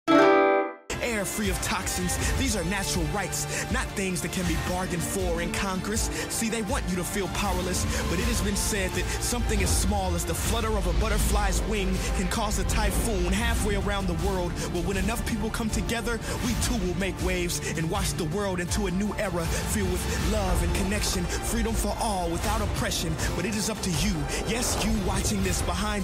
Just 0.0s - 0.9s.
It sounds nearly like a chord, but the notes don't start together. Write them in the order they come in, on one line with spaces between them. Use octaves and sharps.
E4 D4 F#4 G4 B3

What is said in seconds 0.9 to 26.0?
air free of toxins. These are natural rights, not things that can be bargained for in Congress. See, they want you to feel powerless, but it has been said that something as small as the flutter of a butterfly's wing can cause a typhoon halfway around the world. Well, when enough people come together, we too will make waves and wash the world into a new era filled with love and connection, freedom for all without oppression. But it is up to you, yes, you watching this behind